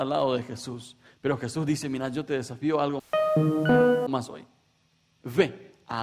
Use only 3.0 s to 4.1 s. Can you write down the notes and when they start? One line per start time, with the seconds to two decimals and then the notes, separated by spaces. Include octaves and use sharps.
3.13 D#5
3.36 D#3
3.65 B3 F#6